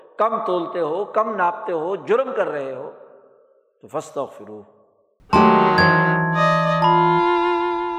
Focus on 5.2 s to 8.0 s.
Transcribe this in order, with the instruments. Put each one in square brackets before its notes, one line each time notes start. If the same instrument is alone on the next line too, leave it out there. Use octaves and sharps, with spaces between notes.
[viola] D#3 F#3 [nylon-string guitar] G#3 A3 G4 [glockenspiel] A5 C6
[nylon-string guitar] E3 C5 [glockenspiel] G#6
[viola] D5 D#5
[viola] F4 [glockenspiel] A5 B5